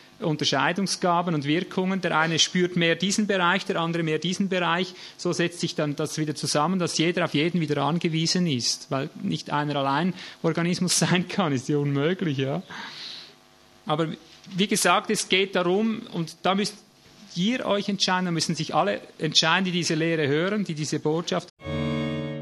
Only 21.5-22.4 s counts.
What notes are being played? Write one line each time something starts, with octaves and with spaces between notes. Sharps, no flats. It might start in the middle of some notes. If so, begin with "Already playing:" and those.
E2 D3 A#3 D#4 C#5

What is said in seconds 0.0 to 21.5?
Unterscheidungsgaben und Wirkungen. Der eine spürt mehr diesen Bereich, der andere mehr diesen Bereich. So setzt sich dann das wieder zusammen, dass jeder auf jeden wieder angewiesen ist, weil nicht einer allein Organismus sein kann, ist ja unmöglich, ja. Aber wie gesagt, es geht darum, und da müsst ihr euch entscheiden, da müssen sich alle entscheiden, die diese Lehre hören, die diese Botschaft